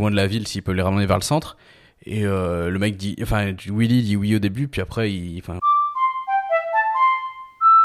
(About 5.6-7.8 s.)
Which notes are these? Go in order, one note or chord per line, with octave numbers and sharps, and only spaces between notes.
D6
C6
G5
E5
A5
C6
E6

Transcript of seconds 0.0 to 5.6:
loin de la ville, s'il peut les ramener vers le centre. Et euh, le mec dit, enfin Willy dit oui au début, puis après, il, enfin,